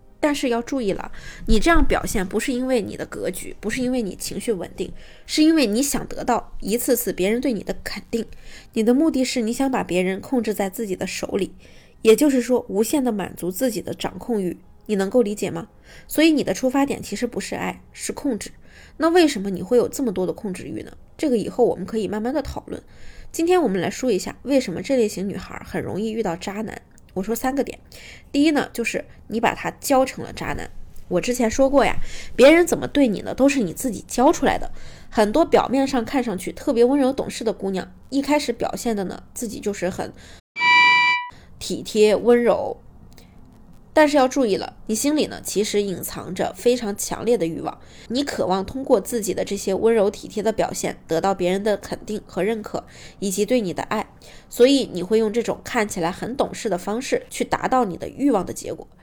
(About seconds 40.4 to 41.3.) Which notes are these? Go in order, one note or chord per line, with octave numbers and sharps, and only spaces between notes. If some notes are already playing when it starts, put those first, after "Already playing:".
B5 D7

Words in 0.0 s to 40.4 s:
但是要注意了，你这样表现不是因为你的格局，不是因为你情绪稳定，是因为你想得到一次次别人对你的肯定。你的目的是你想把别人控制在自己的手里，也就是说，无限的满足自己的掌控欲。你能够理解吗？所以你的出发点其实不是爱，是控制。那为什么你会有这么多的控制欲呢？这个以后我们可以慢慢的讨论。今天我们来说一下，为什么这类型女孩很容易遇到渣男。我说三个点，第一呢，就是你把他教成了渣男。我之前说过呀，别人怎么对你呢，都是你自己教出来的。很多表面上看上去特别温柔懂事的姑娘，一开始表现的呢，自己就是很